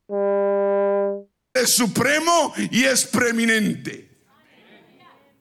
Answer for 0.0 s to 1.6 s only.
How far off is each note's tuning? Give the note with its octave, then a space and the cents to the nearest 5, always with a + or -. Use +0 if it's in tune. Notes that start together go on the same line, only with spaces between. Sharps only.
G3 +30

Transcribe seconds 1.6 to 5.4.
es supremo y es preeminente.